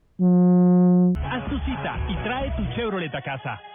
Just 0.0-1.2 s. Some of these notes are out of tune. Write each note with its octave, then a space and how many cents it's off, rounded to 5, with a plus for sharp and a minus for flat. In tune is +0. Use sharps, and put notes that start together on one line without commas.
F3 +45